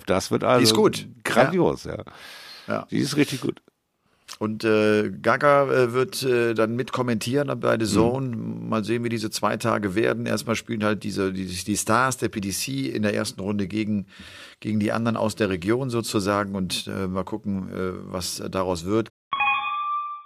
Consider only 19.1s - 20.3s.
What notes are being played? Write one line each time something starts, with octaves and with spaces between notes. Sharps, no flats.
C#6
G#5
C#6
D6